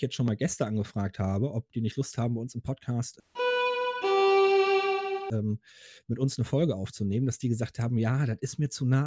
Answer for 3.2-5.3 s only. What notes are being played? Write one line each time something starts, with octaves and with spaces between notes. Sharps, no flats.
B4
G4